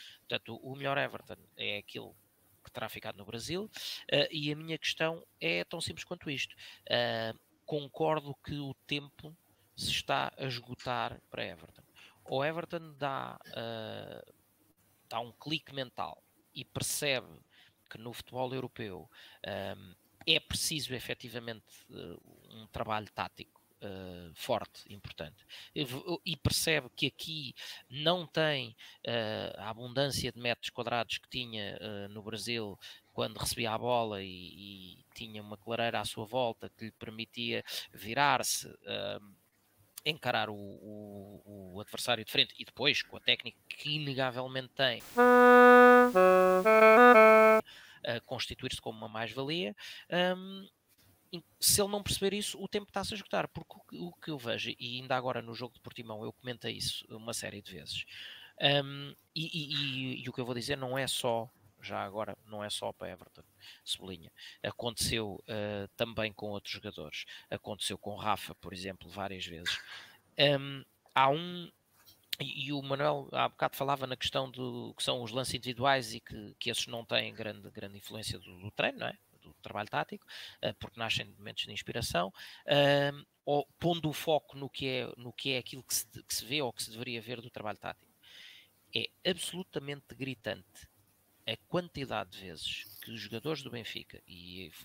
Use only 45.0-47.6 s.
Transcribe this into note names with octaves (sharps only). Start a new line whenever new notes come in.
B3
F#3
A3
A3
B3
A3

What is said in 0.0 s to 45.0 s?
Portanto, o melhor Everton é aquilo que terá ficado no Brasil uh, e a minha questão é tão simples quanto isto. Uh, concordo que o tempo se está a esgotar para Everton. O Everton dá dá um clique mental e percebe que no futebol europeu um, é preciso efetivamente uh, um trabalho tático uh, forte, importante, e percebe que aqui não tem uh, a abundância de metros quadrados que tinha no Brasil quando recebia a bola e, e, tinha uma clareira à sua volta que lhe permitia virar-se encarar o, o, o, adversário de frente e depois, com a técnica que inegavelmente tem,